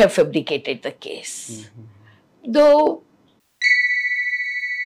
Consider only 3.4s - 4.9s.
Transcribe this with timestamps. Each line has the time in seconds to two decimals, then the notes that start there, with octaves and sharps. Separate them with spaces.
3.62 B6 C#7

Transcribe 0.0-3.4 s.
have fabricated the case. Though